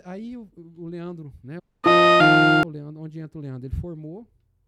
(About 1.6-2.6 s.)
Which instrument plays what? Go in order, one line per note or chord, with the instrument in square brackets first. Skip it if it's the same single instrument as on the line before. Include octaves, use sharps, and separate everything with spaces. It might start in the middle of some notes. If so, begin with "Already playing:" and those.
[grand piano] F3 [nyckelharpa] D#5
[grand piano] D#3 [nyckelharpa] F5